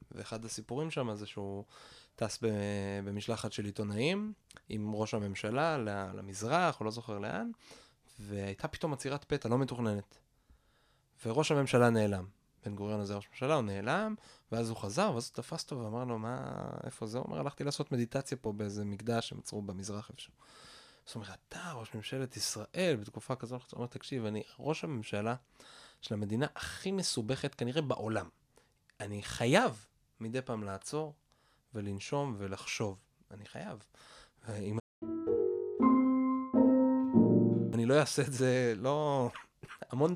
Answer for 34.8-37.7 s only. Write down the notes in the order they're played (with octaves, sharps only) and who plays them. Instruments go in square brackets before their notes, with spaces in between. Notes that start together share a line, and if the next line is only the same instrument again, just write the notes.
[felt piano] E4
F#4 G#4 A#4
C4 C6
C4 C5 A#5
A#2 D3 E3 F#3 G#3 A#3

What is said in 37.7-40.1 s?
אני לא אעשה את זה, לא... המון